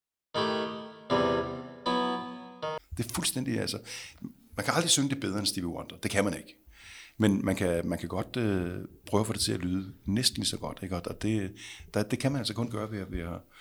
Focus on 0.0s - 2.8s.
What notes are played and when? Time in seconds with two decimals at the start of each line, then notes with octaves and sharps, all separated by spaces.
0.35 D#3 A3 E4 G4
1.10 E2 C3 E3 G3
1.86 F#3 B3 E4
2.63 D#3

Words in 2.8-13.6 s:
Det er fuldstændig, altså, man kan aldrig synge det bedre end Stevie Wonder, det kan man ikke. Men man kan, man kan godt øh, prøve at få det til at lyde næsten lige så godt, ikke? og det, der, det kan man altså kun gøre ved, at- ved at,